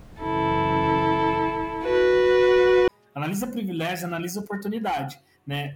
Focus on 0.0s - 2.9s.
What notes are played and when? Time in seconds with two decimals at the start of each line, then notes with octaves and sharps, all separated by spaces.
0.20 F#2 C#3 E3 E4 A4
1.83 F#4 B4